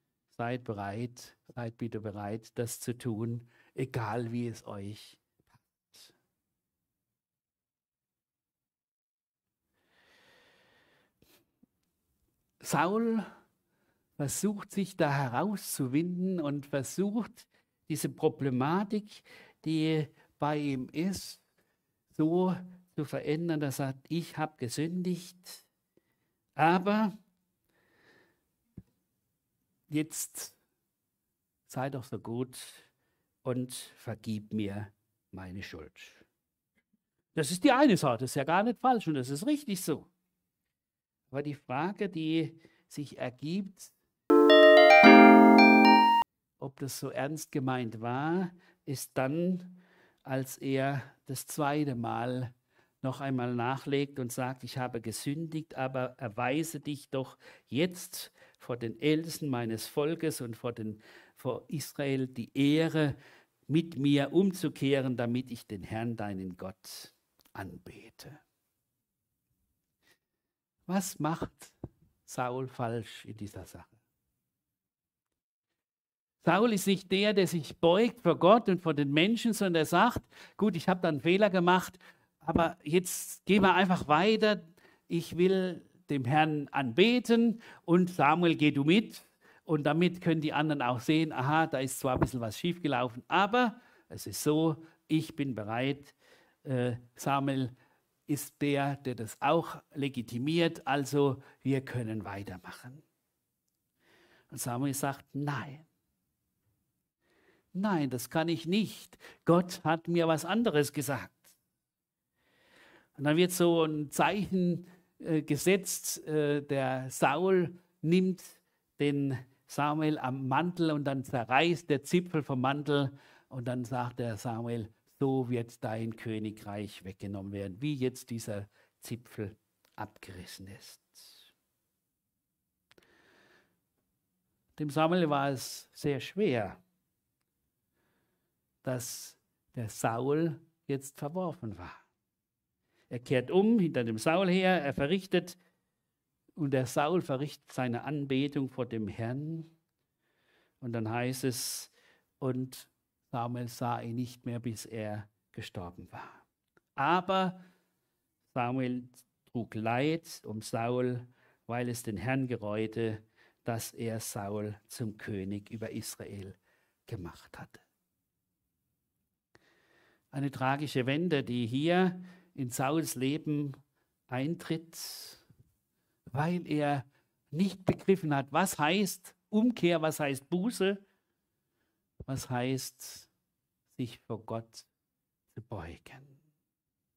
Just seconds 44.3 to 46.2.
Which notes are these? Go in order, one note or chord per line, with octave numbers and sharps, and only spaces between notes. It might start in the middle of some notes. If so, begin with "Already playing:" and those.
Already playing: D4 F4 A4
D#5
D#5
F5
G5
A3 C4 D#4 G4 F5
G5
A#5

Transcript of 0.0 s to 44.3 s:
seid bereit, seid bitte bereit, das zu tun, egal wie es euch passt. Saul versucht sich da herauszuwinden und versucht diese Problematik, die bei ihm ist, so zu verändern, dass er sagt, ich habe gesündigt, aber jetzt sei doch so gut und vergib mir meine Schuld. Das ist die eine Sache, das ist ja gar nicht falsch und das ist richtig so. Aber die Frage, die sich ergibt,